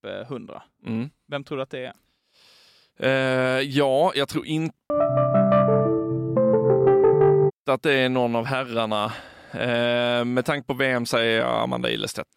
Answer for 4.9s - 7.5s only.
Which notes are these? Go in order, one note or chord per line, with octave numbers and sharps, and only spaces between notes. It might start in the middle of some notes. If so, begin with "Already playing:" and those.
Already playing: D4 D5
E5
C3
D5
G3 E5
D5
C3
A4
E4
C3
A3 C5
A4
C3
G4
D4 G4
A4
D3
G4